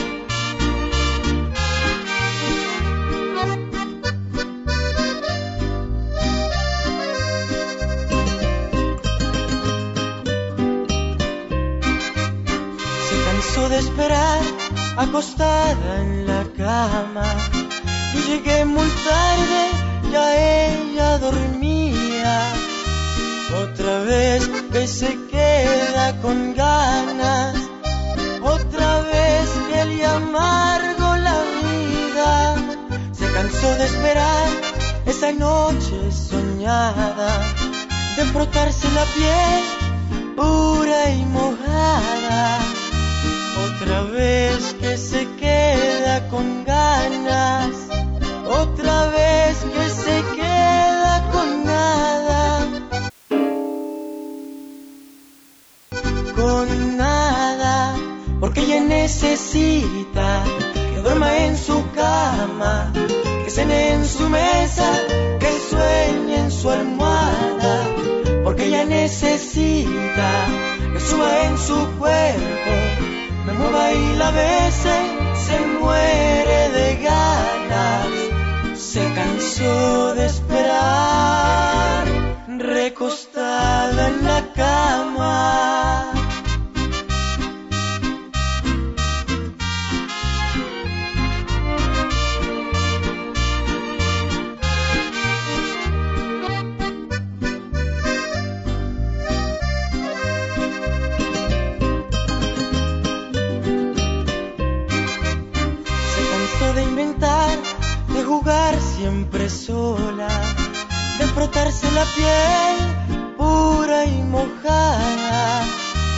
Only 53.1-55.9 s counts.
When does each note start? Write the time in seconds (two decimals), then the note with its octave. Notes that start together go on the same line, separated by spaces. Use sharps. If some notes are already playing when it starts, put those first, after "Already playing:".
53.31 C#4 D#4 G#4 A4 D5 F5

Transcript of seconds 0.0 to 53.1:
acostada en la cama. Y llegué muy tarde, ya ella dormía. Otra vez que se queda con ganas, otra vez que le amargo la vida. Se cansó de esperar esa noche soñada, de frotarse la piel pura y mojada otra vez que se queda con ganas, otra vez que se queda con nada,